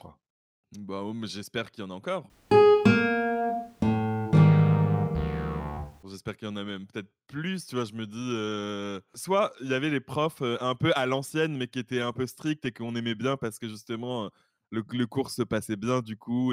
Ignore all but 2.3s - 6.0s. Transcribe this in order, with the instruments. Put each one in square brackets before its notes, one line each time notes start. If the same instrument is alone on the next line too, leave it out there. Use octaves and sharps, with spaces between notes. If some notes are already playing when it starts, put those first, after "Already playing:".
[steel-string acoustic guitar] G#4
A#3
[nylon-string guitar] A2 [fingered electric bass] A3
[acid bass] G#2 [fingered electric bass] D#3 [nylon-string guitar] E3 G3 A#3
[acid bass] D2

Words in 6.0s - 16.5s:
J'espère qu'il y en a même peut-être plus. Tu vois, je me dis. Euh, soit il y avait les profs euh, un peu à l'ancienne, mais qui étaient un peu stricts et qu'on aimait bien parce que justement le, cours se passait bien du coup.